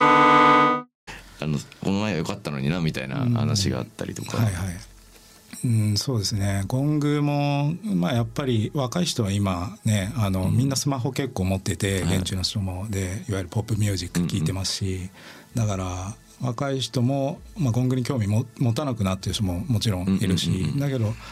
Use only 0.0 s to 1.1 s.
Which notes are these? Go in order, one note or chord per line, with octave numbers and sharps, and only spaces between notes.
D3 D#3 B3